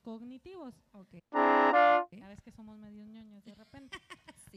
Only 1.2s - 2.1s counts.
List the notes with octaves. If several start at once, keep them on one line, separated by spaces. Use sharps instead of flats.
C4 D4 E4 G#4 A#5
D4 F4